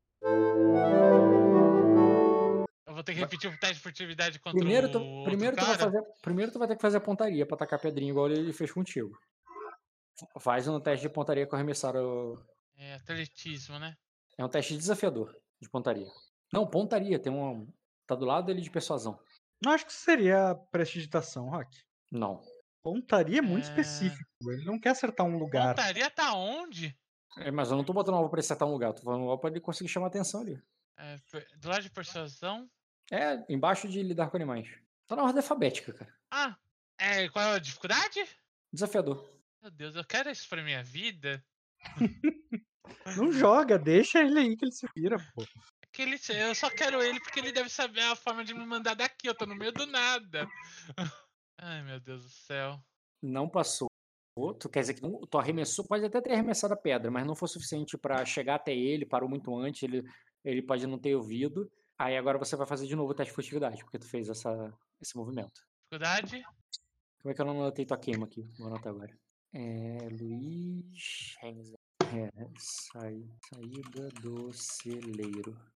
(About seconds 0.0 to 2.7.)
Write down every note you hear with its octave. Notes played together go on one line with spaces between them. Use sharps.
A2 A4 C5
A2
E3
F#5
E5
G3 D5
C5
A2 G4 B4
G3 G4
E3 F#4
A2 G4
G3 F#4 A4
G3
G3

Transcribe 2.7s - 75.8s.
Eu vou ter que repetir o teste de furtividade contra primeiro tu, primeiro tu vai fazer, Primeiro tu vai ter que fazer a pontaria pra tacar a pedrinha igual ele fez contigo. Faz um teste de pontaria com arremessar o... É atletismo, né? É um teste desafiador de pontaria. Não, pontaria, tem um... Tá do lado dele de persuasão. Não acho que seria prestidigitação, Rock. Não. Pontaria é muito é... específico. Ele não quer acertar um lugar. Pontaria tá onde? É, mas eu não tô botando alvo pra ele acertar um lugar, tô falando alvo pra ele conseguir chamar atenção ali. É, do lado de persuasão? É, embaixo de lidar com animais. Tá na ordem alfabética, cara. Ah, é, qual é a dificuldade? Desafiador. Meu Deus, eu quero isso pra minha vida. não joga, deixa ele aí que ele se vira, pô. Que ele, eu só quero ele porque ele deve saber a forma de me mandar daqui. Eu tô no meio do nada. Ai, meu Deus do céu. Não passou. Tu quer dizer que não, tu arremessou, pode até ter arremessado a pedra, mas não foi suficiente para chegar até ele, parou muito antes, ele, ele pode não ter ouvido. Aí agora você vai fazer de novo o teste de furtividade, porque tu fez essa, esse movimento. Dificuldade? Como é que eu não anotei tua queima aqui? Vou anotar agora. É, Luiz Renzer. É, saída do celeiro.